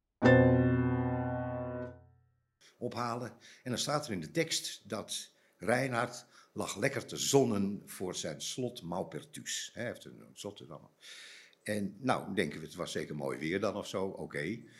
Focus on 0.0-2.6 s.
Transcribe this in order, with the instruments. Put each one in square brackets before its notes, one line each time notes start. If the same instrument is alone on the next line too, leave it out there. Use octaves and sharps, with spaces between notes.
[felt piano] F2 B2 B4 C5 A6